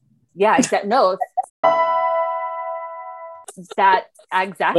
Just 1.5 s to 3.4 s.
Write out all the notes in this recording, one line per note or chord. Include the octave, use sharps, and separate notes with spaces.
E5 F#5 B5